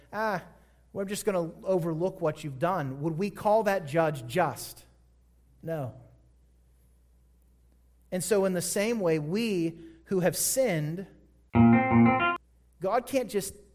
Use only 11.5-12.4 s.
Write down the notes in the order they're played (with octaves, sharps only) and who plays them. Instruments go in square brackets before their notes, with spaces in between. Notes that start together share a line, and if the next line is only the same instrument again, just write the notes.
[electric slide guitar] A#2
C4
A#2
C4
F4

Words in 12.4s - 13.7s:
God can't just